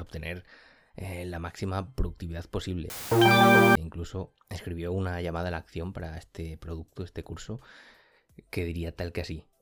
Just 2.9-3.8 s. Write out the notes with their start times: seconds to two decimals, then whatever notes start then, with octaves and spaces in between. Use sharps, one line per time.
3.11 A#2
3.21 G5
3.25 G3
3.31 D6
3.41 G3
3.55 A#2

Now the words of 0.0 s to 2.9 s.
obtener eh, la máxima productividad posible.